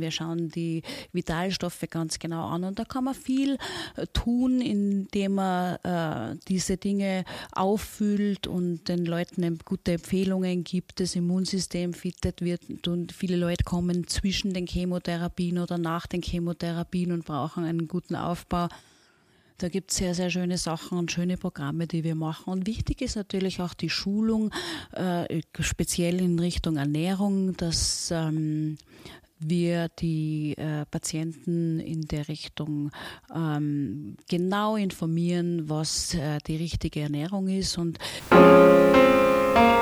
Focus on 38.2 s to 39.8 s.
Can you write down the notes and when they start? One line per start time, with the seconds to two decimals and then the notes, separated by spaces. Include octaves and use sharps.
38.31 F3 G#3 C4 C#4
38.94 C4
39.56 A#3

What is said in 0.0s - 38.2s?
Wir schauen die Vitalstoffe ganz genau an. Und da kann man viel äh, tun, indem man äh, diese Dinge auffüllt und den Leuten gute Empfehlungen gibt, das Immunsystem fittet wird. Und viele Leute kommen zwischen den Chemotherapien oder nach den Chemotherapien und brauchen einen guten Aufbau. Da gibt es sehr, sehr schöne Sachen und schöne Programme, die wir machen. Und wichtig ist natürlich auch die Schulung, äh, speziell in Richtung Ernährung, dass ähm, wir die äh, Patienten in der Richtung ähm, genau informieren, was äh, die richtige Ernährung ist und